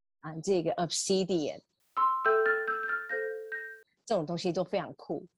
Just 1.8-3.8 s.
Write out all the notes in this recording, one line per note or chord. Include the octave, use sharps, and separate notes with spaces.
C6 E6
A4 E5 G5 E6 G6
F6 A6
E6 G6
G6
F6 A6
A4 C5 F5 G6 A#6
G6 A#6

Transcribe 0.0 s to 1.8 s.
啊这个 obsidian